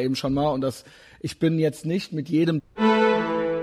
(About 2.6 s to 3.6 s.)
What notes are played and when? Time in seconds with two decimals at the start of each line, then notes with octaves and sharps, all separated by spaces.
2.79 A3 A4 B4
3.16 E3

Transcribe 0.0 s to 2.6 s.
eben schon mal und das, ich bin jetzt nicht mit jedem